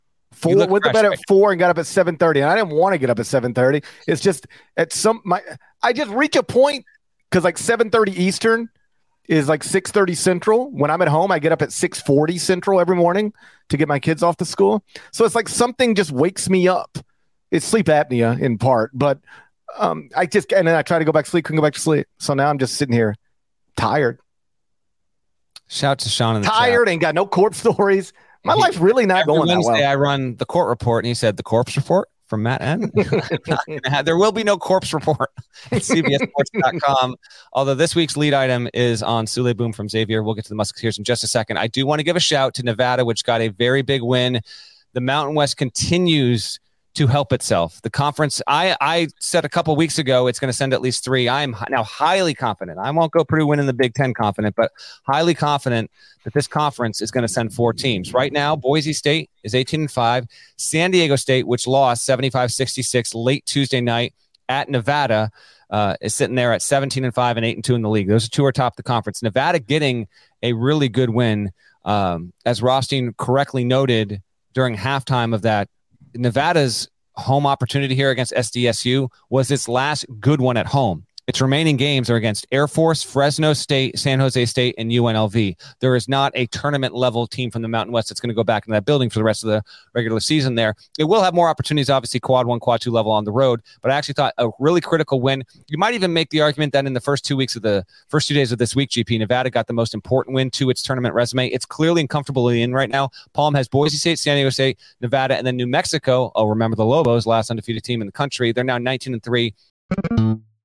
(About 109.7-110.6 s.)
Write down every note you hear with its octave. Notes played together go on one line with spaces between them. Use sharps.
F#3
G3
E3
A#3
A2